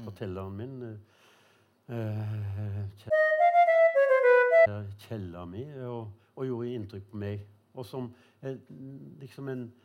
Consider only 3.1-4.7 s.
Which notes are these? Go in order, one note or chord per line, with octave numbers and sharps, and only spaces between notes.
D#5
F5
F5
E5
C#5
C5
B4
E5